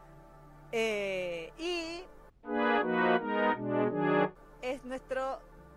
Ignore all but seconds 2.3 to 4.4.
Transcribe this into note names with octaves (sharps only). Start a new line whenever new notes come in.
A#3 D4 G#4 B4
F3 A#3 D#4 F#4 B4
G#3 B3 D#4 A#4
B2 G#3 D4
D#3 F#3 D4 G#4